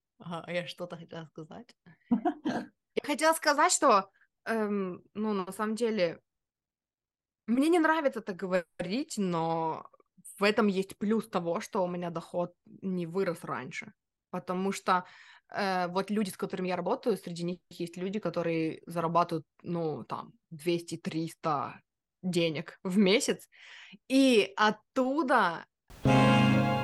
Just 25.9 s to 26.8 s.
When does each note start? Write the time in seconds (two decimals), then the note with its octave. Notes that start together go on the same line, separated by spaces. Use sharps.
26.05 G#2 C3 A#3 C#4 C5 C#5 F5 G#5